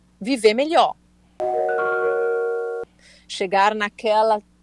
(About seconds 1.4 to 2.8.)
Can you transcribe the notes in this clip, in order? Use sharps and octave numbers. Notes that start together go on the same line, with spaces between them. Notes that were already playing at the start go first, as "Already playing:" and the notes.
Already playing: F#4 D#5 F#5
A#4 C#5
F#6
F#4 C#6 F6
A#4 C#5